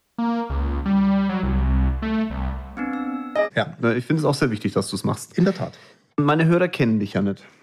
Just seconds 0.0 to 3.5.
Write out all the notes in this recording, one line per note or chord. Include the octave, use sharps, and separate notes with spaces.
A#3
C#2
G3
F#3
C2
A3
C2
B3 C4 D4
E6
G#4 D#5 G#5 A#6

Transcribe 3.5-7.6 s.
Ja. Ich finde es auch sehr wichtig, dass du es machst. In der Tat. Meine Hörer kennen dich ja nicht.